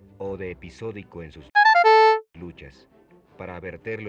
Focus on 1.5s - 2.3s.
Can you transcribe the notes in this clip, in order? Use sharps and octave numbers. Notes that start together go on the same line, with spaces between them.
G#5
A5
F5
A4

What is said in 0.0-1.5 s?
o de episódico en sus